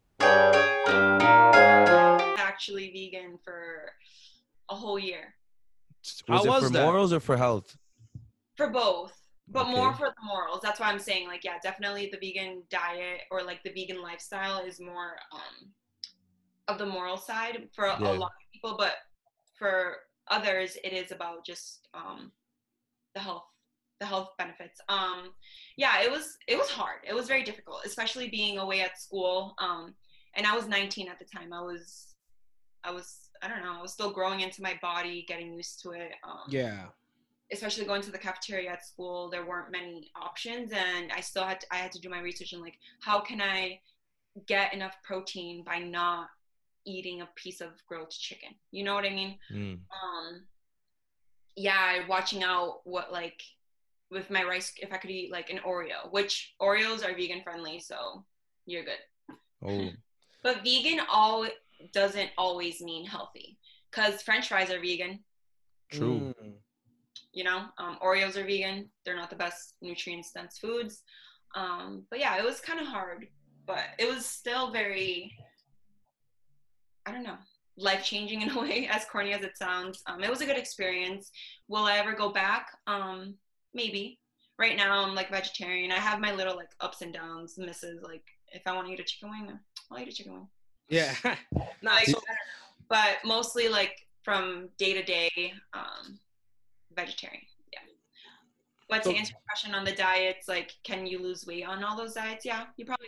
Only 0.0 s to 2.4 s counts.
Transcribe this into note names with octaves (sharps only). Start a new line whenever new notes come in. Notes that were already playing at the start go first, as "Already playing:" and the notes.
G2 G#4 C#5 G5
G#4 C#5 G5
G2 A#3 D#4 G4
A#2 A#3 D#4 G4
G#2 G#4 C#5 F5 G#5
F3 G#4 C#5 F5 G#5
G4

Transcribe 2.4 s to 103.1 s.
actually vegan for a whole year. How Was it was for that? morals or for health? for both but more for the morals. That's why i'm saying like yeah definitely the vegan diet or like the vegan lifestyle is more um of the moral side for a, Yeah. a lot of people but for others it is about just um the health the health benefits. Um yeah it was it was hard. It was very difficult especially being away at school. Um and i was 19 at the time. I was i was i don't know i was still growing into my body getting used to it. Um yeah. Especially going to the cafeteria at school there weren't many options and i still had to, i had to do my research and like how can i get enough protein by not eating a piece of grilled chicken you know what i mean Mm. um yeah watching out what like with my rice if i could eat like an oreo which oreos are vegan friendly so you're good Oh, but vegan all doesn't always mean healthy because french fries are vegan true. Mm. You know um, oreos are vegan. They're not the best nutrient dense foods. Um, but yeah it was kind of hard but it was still very i don't know life changing in a way as corny as it sounds. Um, it was a good experience. Will i ever go back? Um, maybe. Right now i'm like vegetarian. I have my little like ups and downs misses like if i want to eat a chicken wing i'll eat a chicken wing. Yeah. like, so- I don't but mostly like from day to day um vegetarian yeah but to answer your question on the diets like can you lose weight on all those diets yeah you probably